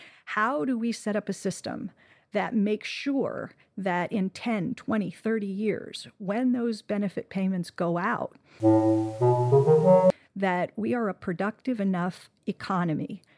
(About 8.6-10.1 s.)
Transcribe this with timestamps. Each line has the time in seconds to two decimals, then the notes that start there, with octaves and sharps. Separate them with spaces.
8.61 A2
9.21 B2
9.52 C#3
9.67 D#3
9.83 F#3